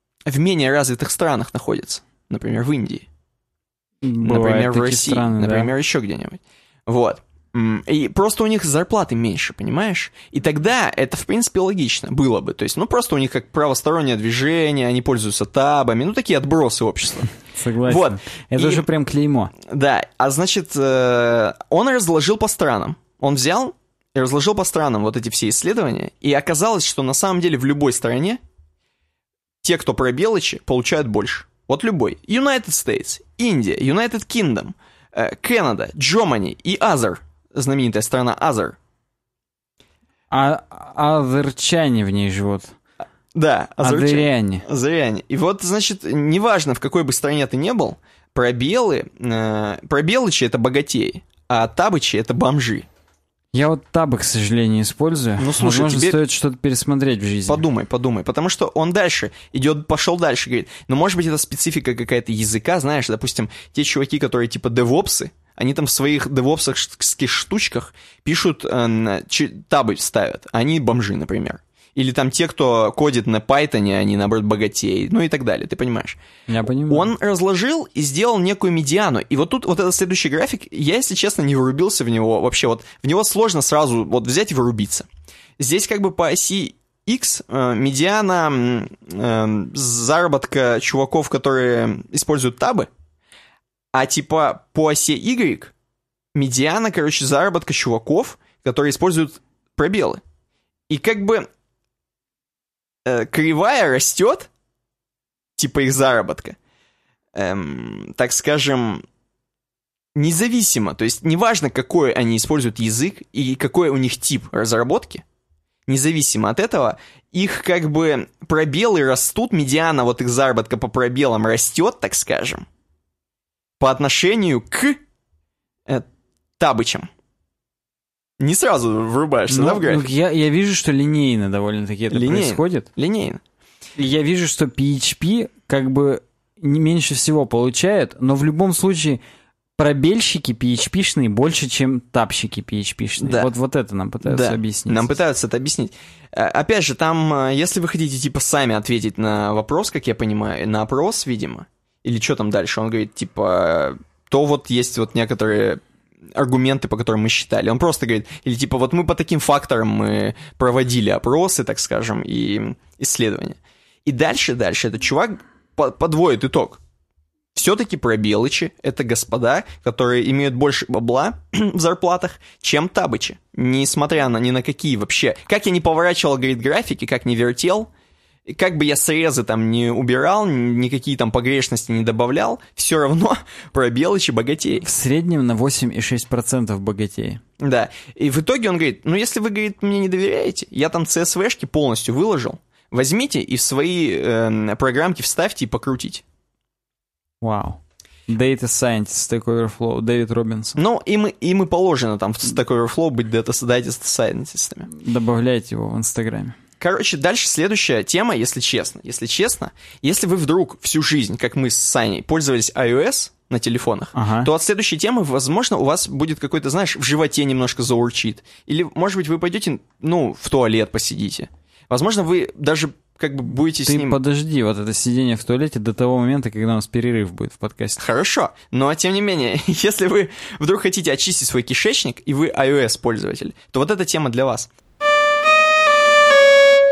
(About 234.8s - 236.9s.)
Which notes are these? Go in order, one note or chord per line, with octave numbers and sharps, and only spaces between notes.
D5
D#5
D5
C#5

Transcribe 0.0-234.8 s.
в менее развитых странах находятся. Например, в Индии, Бывают например, в России, страны, да. например, еще где-нибудь. Вот. И просто у них зарплаты меньше, понимаешь? И тогда это, в принципе, логично было бы. То есть, ну, просто у них как правостороннее движение, они пользуются табами, ну, такие отбросы общества. Согласен. Вот. Это И- уже прям клеймо. Да, а значит, э, он разложил по странам. Он взял и разложил по странам вот эти все исследования, и оказалось, что на самом деле в любой стране те, кто пробелычи, получают больше. Вот любой. United States, Индия, United Kingdom, э, Канада, Germany и Other, знаменитая страна Other. А азерчане в ней живут. Да, азерчане. Азеряне. И вот, значит, неважно, в какой бы стране ты не был, пробелы, э, пробелычи— это богатеи, а табычи— это бомжи. Я вот табы, к сожалению, использую. Ну, слушай, Возможно, тебе- стоит что-то пересмотреть в жизни. Подумай, подумай, потому что он дальше идет, пошел дальше, говорит, ну, может быть, это специфика какая-то языка, знаешь, допустим, те чуваки, которые типа девопсы, они там в своих девопсовских штучках пишут, э, табы ставят, они бомжи, например. Или там те, кто кодит на Python, они, наоборот, богатеи, ну и так далее, ты понимаешь. Я понимаю. Он разложил и сделал некую медиану. И вот тут вот этот следующий график, я, если честно, не вырубился в него вообще. Вот в него сложно сразу вот взять и вырубиться. Здесь как бы по оси X э, медиана э, заработка чуваков, которые используют табы, а типа по оси Y медиана, короче, заработка чуваков, которые используют пробелы. И как бы э, кривая растет, типа их заработка, эм, так скажем, независимо. То есть неважно, какой они используют язык и какой у них тип разработки, независимо от этого, их как бы пробелы растут, медиана вот их заработка по пробелам растет, так скажем, по отношению к э, табычам. Не сразу врубаешься, Ну, да, в ну, график? я, я вижу, что линейно довольно-таки это Линейно. происходит. Линейно. Я вижу, что PHP как бы не меньше всего получает, но в любом случае пробельщики PHP-шные больше, чем тапщики PHP-шные. Да. Вот, вот это нам пытаются Да, объяснить. Нам пытаются это объяснить. Э, Опять же, там, э, если вы хотите, типа, сами ответить на вопрос, как я понимаю, на опрос, видимо, или что там дальше, он говорит, типа, то вот есть вот некоторые аргументы, по которым мы считали. Он просто говорит, или типа, вот мы по таким факторам мы проводили опросы, так скажем, и исследования. И дальше, дальше этот чувак по- подводит итог. Все-таки пробелычи— это господа, которые имеют больше бабла в зарплатах, чем табычи. Несмотря на ни на какие вообще... Как я не поворачивал, говорит, графики, как не вертел, и как бы я срезы там не убирал, никакие там погрешности не добавлял, все равно пробелычи богатей. В среднем на 8,6% богатее. Да. И в итоге он говорит, ну если вы, говорит, мне не доверяете, я там CSV-шки полностью выложил, возьмите и в свои э, программки вставьте и покрутите. Вау. Data Scientist, Stack Overflow, Дэвид Робинсон. Ну, им, им и положено там в Stack Overflow быть дата сайентистами. Добавляйте его в Инстаграме. Короче, дальше следующая тема, если честно. Если честно, если вы вдруг всю жизнь, как мы с Саней, пользовались iOS на телефонах, Ага. то от следующей темы, возможно, у вас будет какой-то, знаешь, в животе немножко заурчит. Или, может быть, вы пойдете, ну, в туалет посидите. Возможно, вы даже как бы будете с Ты ним... подожди, вот это сидение в туалете до того момента, когда у нас перерыв будет в подкасте. Хорошо, но тем не менее, если вы вдруг хотите очистить свой кишечник, и вы iOS-пользователь, то вот эта тема для вас.